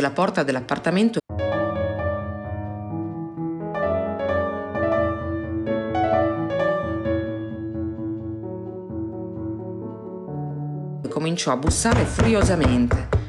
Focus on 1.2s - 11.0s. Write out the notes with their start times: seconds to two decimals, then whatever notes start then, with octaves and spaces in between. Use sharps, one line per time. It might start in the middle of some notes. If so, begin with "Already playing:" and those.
1.29 G#2
1.39 C#5
1.52 E3 D5
1.75 G#2 C#5
1.98 G#2 D5
2.21 G#2
2.44 G#2
2.67 G#2
2.90 E3
3.14 E3
3.37 E3
3.60 G#3
3.75 D5
3.82 F#2 E5
4.06 G#3
4.19 C#5
4.28 F#2 D5
4.51 G#3
4.74 A2 D5
4.83 E5
4.92 D5
4.98 A2
5.21 A2
5.43 A2
5.66 A3 C#5
5.90 A2 F#5
6.04 E5
6.12 A2 D5
6.37 E3
6.50 C#5
6.59 F#3 D5
6.83 A2
7.05 A2 C#5
7.28 A2
7.51 A2
7.74 A2
7.98 A2
8.20 A2
8.43 F#3
8.67 F#3
8.89 A2
9.13 F#3
9.36 A2
9.59 F#3
9.81 A3
10.04 F#3
10.28 D3
10.50 D3
10.74 F#3